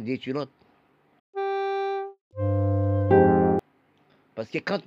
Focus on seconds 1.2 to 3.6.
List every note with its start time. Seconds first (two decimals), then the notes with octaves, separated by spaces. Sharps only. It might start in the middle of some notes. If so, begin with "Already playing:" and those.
1.36 G4
2.35 G2 C5
3.11 F2 G#2 G4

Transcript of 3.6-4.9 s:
Parce que quand